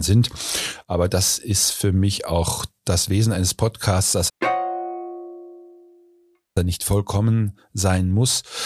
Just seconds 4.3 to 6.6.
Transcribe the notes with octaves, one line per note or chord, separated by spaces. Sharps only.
F4 C5 C#5 D#5 F#5